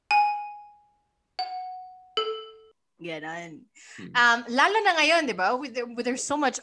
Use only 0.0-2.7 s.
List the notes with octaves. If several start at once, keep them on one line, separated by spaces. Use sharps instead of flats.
G#5
F#5
A4